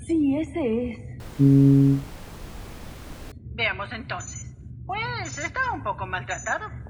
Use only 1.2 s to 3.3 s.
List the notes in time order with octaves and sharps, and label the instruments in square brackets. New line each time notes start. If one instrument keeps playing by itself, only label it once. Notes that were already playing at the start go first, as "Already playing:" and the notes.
[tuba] C#3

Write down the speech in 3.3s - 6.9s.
Veamos entonces. Pues está un poco maltratado.